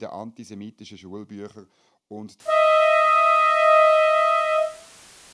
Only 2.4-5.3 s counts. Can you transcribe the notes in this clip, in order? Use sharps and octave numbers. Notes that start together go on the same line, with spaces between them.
D#5 E5